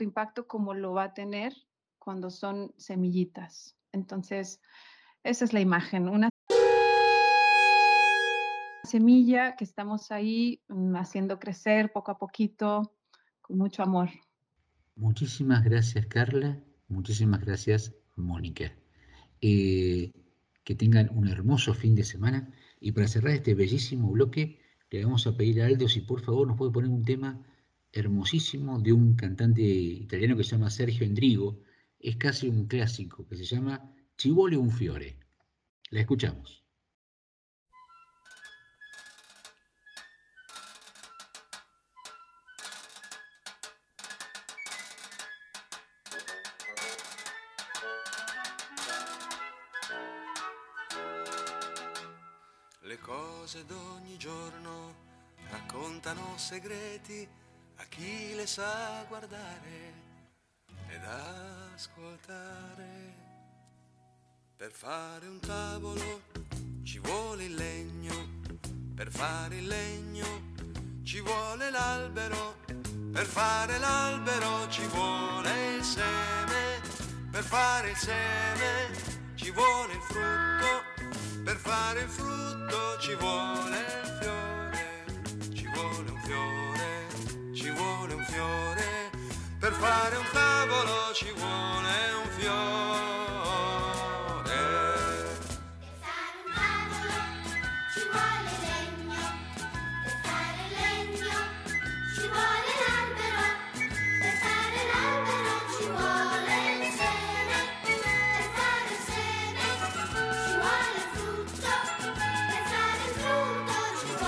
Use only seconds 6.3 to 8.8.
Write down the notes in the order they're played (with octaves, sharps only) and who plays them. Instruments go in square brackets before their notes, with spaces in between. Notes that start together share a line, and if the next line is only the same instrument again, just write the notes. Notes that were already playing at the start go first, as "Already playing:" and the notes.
[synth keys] G4 A#4 B4 [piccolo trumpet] G#5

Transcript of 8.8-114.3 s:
semilla que estamos ahí mm, haciendo crecer poco a poquito, con mucho amor. Muchísimas gracias, Carla. Muchísimas gracias, Mónica. Eh, que tengan un hermoso fin de semana. Y para cerrar este bellísimo bloque, le vamos a pedir a Aldo si por favor nos puede poner un tema hermosísimo de un cantante italiano que se llama Sergio Endrigo. Es casi un clásico que se llama Ci vuole un fiore. La escuchamos. Cose d'ogni giorno raccontano segreti a chi le sa guardare ed ascoltare. Per fare un tavolo ci vuole il legno, per fare il legno ci vuole l'albero, per fare l'albero ci vuole il seme, per fare il seme ci vuole il frutto, per fare il frutto ci vuole il fiore, ci vuole un fiore, ci vuole un fiore, per fare un tavolo ci vuole un fiore.